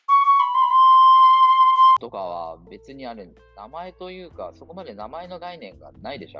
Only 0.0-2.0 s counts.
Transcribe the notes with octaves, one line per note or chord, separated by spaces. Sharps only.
C#6
C#6
B5
C6
B5
C6
C6